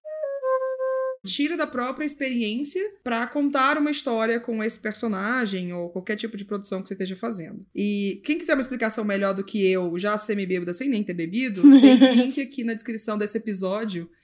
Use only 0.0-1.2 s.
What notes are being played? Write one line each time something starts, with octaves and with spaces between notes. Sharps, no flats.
D#5
C#5
C5
C5
C5